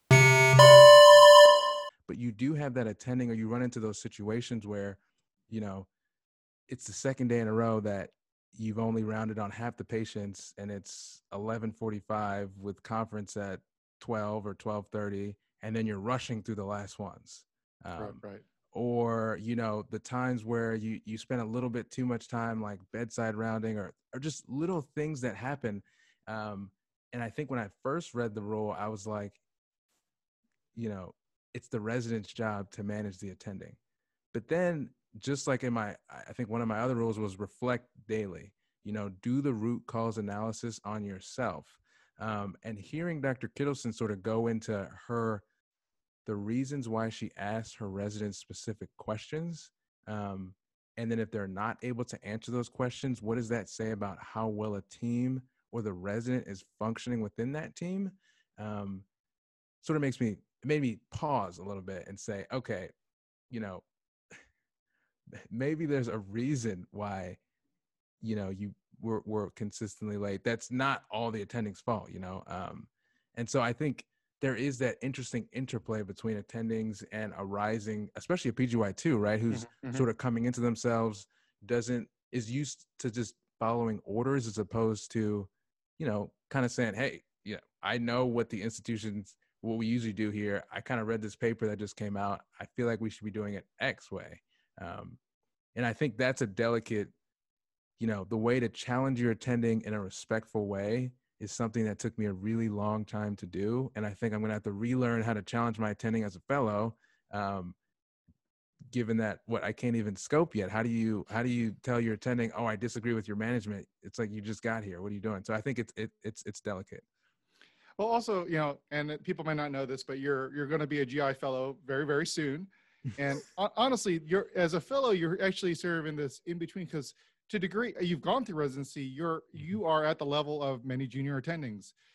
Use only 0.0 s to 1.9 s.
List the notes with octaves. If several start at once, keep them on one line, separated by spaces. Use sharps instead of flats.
C3 C#7
D5 B5 C6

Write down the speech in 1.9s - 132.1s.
but you do have that attending or you run into those situations where, you know, it's the second day in a row that you've only rounded on half the patients and it's 11:45 with conference at 12 or 12:30 and then you're rushing through the last ones. Um, right, right. Or you know the times where you you spend a little bit too much time like bedside rounding or or just little things that happen. Um, and I think when I first read the rule, I was like, you know, it's the resident's job to manage the attending. But then just like in my i think one of my other rules was reflect daily you know do the root cause analysis on yourself um, and hearing dr kittleson sort of go into her the reasons why she asked her residents specific questions um, and then if they're not able to answer those questions what does that say about how well a team or the resident is functioning within that team? Um, sort of makes me it made me pause a little bit and say okay you know maybe there's a reason why you know you were, were consistently late. That's not all the attending's fault you know um, and so i think there is that interesting interplay between attendings and a rising especially a pgy2 right who's mm-hmm, mm-hmm. sort of coming into themselves doesn't is used to just following orders as opposed to you know kind of saying hey you know i know what the institutions what we usually do here. I kind of read this paper that just came out. I feel like we should be doing it x way. Um, and I think that's a delicate, you know, the way to challenge your attending in a respectful way is something that took me a really long time to do. And I think I'm going to have to relearn how to challenge my attending as a fellow. Um, given that what I can't even scope yet, how do you how do you tell your attending, oh, I disagree with your management? It's like you just got here. What are you doing? So I think it's it, it's it's delicate. Well, also, you know, and people might not know this, but you're you're going to be a GI fellow very very soon and honestly, you're as a fellow, you're actually serving this in between because to degree you've gone through residency, you're you mm-hmm. are at the level of many junior attendings.